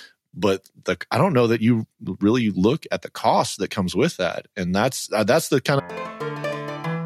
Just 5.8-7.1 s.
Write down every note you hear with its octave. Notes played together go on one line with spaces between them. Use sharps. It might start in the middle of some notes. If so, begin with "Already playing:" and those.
Already playing: F2
A3
C5
A3
D3 A#4
A3
D5
D3
A2 D5
E3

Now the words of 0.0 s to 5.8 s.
but the, I don't know that you really look at the cost that comes with that, and that's uh, that's the kind